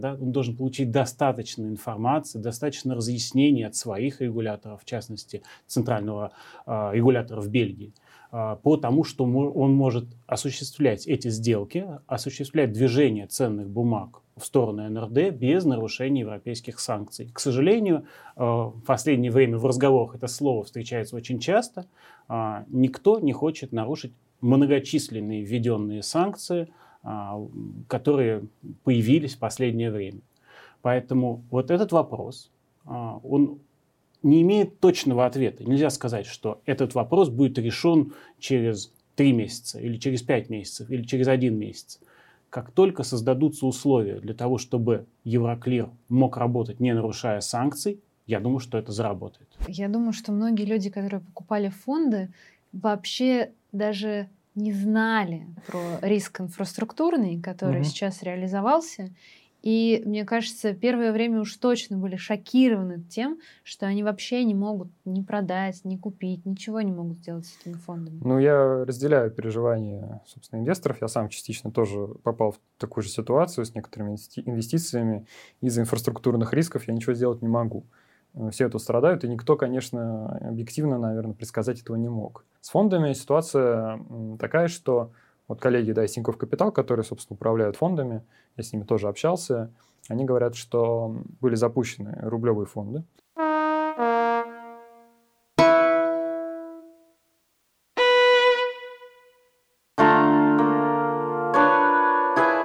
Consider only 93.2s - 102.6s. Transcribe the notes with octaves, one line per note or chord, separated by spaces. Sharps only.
D#4
A#3
E4 B4 C#6
B4
D3 A3 F4 A#5
A#3
D4 B4 C#5
E4 G#4 B4 E5